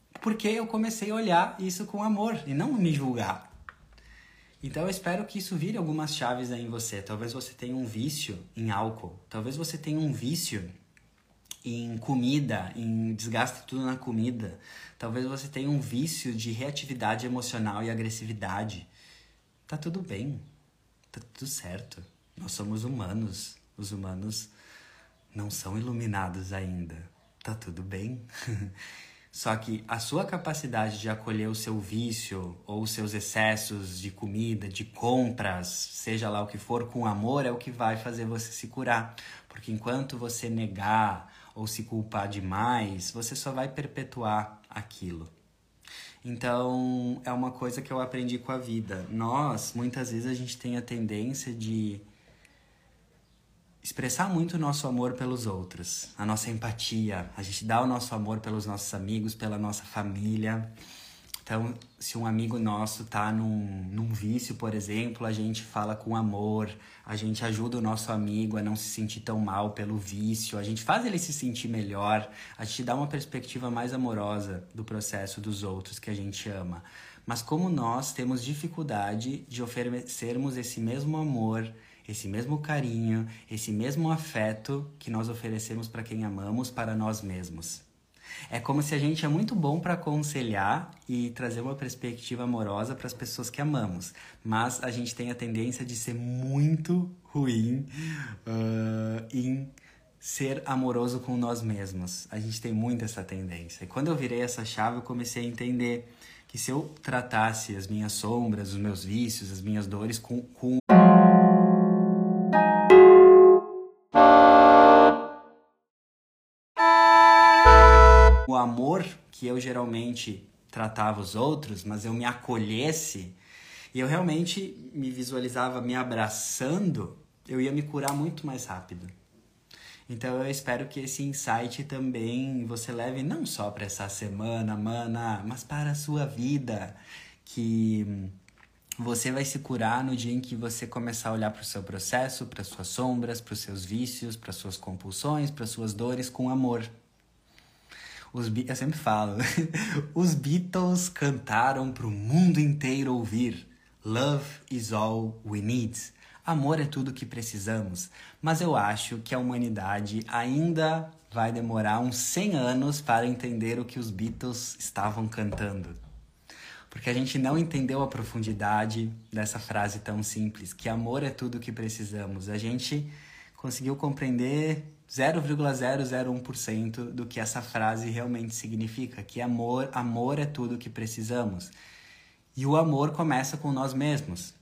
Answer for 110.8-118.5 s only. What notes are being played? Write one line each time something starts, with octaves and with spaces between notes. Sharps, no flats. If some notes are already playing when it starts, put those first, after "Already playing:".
F3 F#3 G#3
D#4 G#5
F4 F#4 G#4
D#2 D#3 A#3 D4
E4 A5
B1 A4 B4 E5